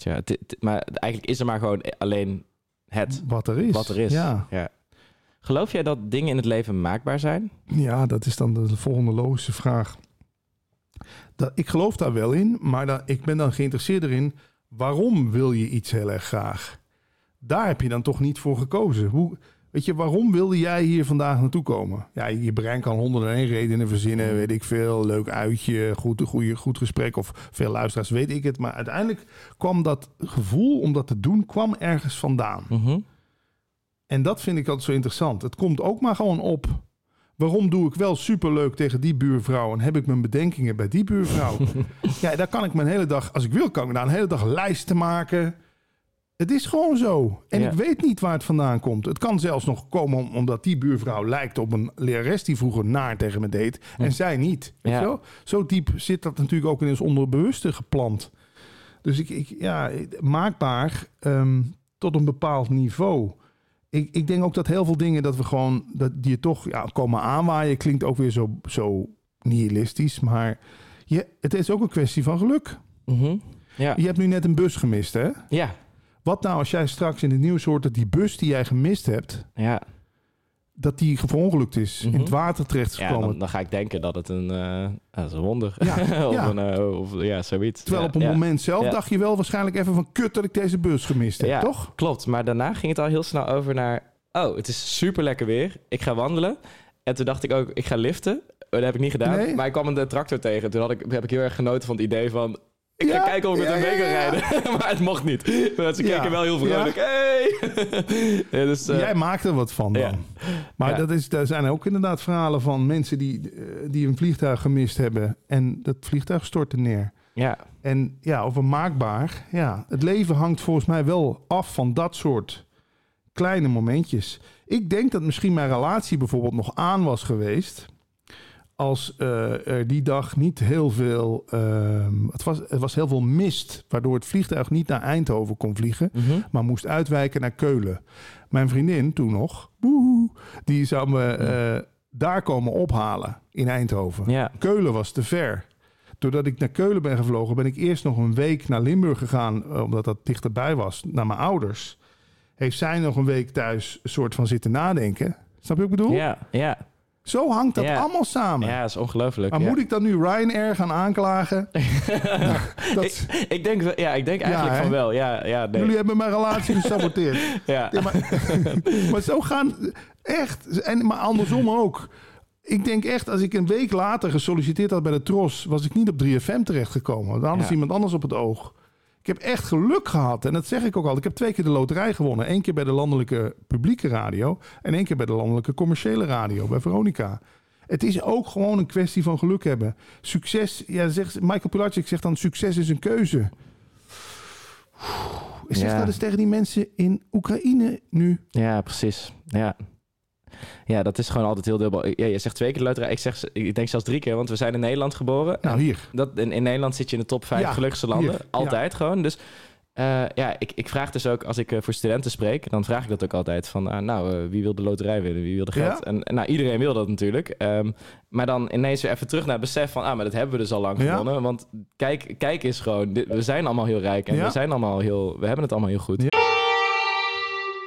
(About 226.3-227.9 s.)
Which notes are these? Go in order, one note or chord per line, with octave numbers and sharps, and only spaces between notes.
G4 A4 A#4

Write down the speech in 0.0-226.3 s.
Ja. Het- het- maar eigenlijk is er maar gewoon alleen het Wat er is. wat er is. Ja. ja. Geloof jij dat dingen in het leven maakbaar zijn? ja, dat is dan de volgende logische vraag. Dat, ik geloof daar wel in, maar ik ben dan geïnteresseerd erin. Waarom wil je iets heel erg graag? Daar heb je dan toch niet voor gekozen. Hoe, weet je, waarom wilde jij hier vandaag naartoe komen? Ja, je brein kan honderden en redenen verzinnen, weet ik veel. Leuk uitje, goed, goede, goed gesprek of veel luisteraars, weet ik het. Maar uiteindelijk kwam dat gevoel om dat te doen, kwam ergens vandaan. Mhm. En dat vind ik altijd zo interessant. Het komt ook maar gewoon op. Waarom doe ik wel superleuk tegen die buurvrouw en heb ik mijn bedenkingen bij die buurvrouw? ja, daar kan ik mijn hele dag, als ik wil, kan ik daar een hele dag lijsten maken. Het is gewoon zo. En Ja. ik weet niet waar het vandaan komt. Het kan zelfs nog komen om- omdat die buurvrouw lijkt op een lerares die vroeger naar tegen me deed. En zij niet. Weet Ja. wel? Zo diep zit dat natuurlijk ook in ons onderbewuste geplant. Dus ik, ik ja, maakbaar ehm, tot een bepaald niveau. Ik, ik denk ook dat heel veel dingen dat we gewoon, dat die je toch ja, komen aanwaaien, klinkt ook weer zo, zo nihilistisch. Maar je, het is ook een kwestie van geluk. Mhm. Ja. Je hebt nu net een bus gemist, hè? Ja. Wat nou als jij straks in het nieuws hoort dat die bus die jij gemist hebt, Ja. dat die verongelukt is, in Mhm. het water terecht is ja gekomen. dan, dan ga ik denken dat het een, eh, dat is een wonder Ja, of, ja. Een, eh, of ja, zoiets. Terwijl Ja, op een ja. moment zelf Ja. dacht je wel waarschijnlijk even van kut dat ik deze bus gemist heb, Ja, toch? Klopt, maar daarna ging het al heel snel over naar... Oh, het is super lekker weer. Ik ga wandelen. En toen dacht ik ook, ik ga liften. Oh, Dat heb ik niet gedaan. Nee. Maar ik kwam een tractor tegen. Toen had ik, heb ik heel erg genoten van het idee van... Ik ga kijken of ik hem mee kan rijden. maar het mocht niet. Maar ze keken wel heel vrolijk. Hey! dus, eh, Jij maakt er wat van dan. Maar dat is, daar zijn ook inderdaad verhalen van mensen die, eh, die een vliegtuig gemist hebben. En dat vliegtuig stortte neer. ja, En ja, over maakbaar. Ja, het leven hangt volgens mij wel af van dat soort kleine momentjes. Ik denk dat misschien mijn relatie bijvoorbeeld nog aan was geweest. Als eh, er die dag niet heel veel. ehm, het, was, het was heel veel mist. Waardoor het vliegtuig niet naar Eindhoven kon vliegen. Mhm. Maar moest uitwijken naar Keulen. Mijn vriendin toen nog. woehoe, die zou me eh, daar komen ophalen in Eindhoven. ja. Keulen was te ver. Doordat ik naar Keulen ben gevlogen, ben ik eerst nog een week naar Limburg gegaan, eh, omdat dat dichterbij was, naar mijn ouders. Heeft zij nog een week thuis een soort van zitten nadenken? Snap je wat ik bedoel? Ja, ja, Zo hangt dat Ja. allemaal samen. ja, dat is ongelooflijk. maar ja. moet ik dan nu Ryanair gaan aanklagen? Nou, dat, ik, ik denk, ja, ik denk eigenlijk van wel. Ja, ja, nee. Jullie hebben mijn relatie gesaboteerd. ja. Maar, maar zo gaan echt. En, maar andersom ook. Ik denk echt, als ik een week later gesolliciteerd had bij de Tros, was ik niet op 3FM terechtgekomen. Dan had iemand anders op het oog. Ik heb echt geluk gehad. En dat zeg ik ook al. Ik heb twee keer de loterij gewonnen. Eén keer bij de landelijke publieke radio. En één keer bij de landelijke commerciële radio, bij Veronica. Het is ook gewoon een kwestie van geluk hebben. Succes, ja, zegt Michael Pilatschik zegt dan: succes is een keuze. Zeg Ja. dat eens tegen die mensen in Oekraïne nu. Ja, precies. Ja. Ja, dat is gewoon altijd heel dubbel. Ja, je zegt twee keer de loterij. Ik, zeg, ik denk zelfs drie keer, want we zijn in Nederland geboren. Nou, hier. Dat, in, in Nederland zit je in de top vijf Ja, gelukkigste landen. hier, Altijd gewoon. Dus Uh, ja, ik, ik vraag dus ook als ik uh, voor studenten spreek, dan vraag ik dat ook altijd van, uh, nou, wie wil de loterij winnen, wie wil de geld? Ja? En, en, nou, iedereen wil dat natuurlijk. Um, maar dan ineens weer even terug naar het besef van, ah, maar dat hebben we dus al lang gewonnen. Want kijk, kijk is gewoon, dit, we zijn allemaal heel rijk en ja? we zijn allemaal heel, we hebben het allemaal heel goed.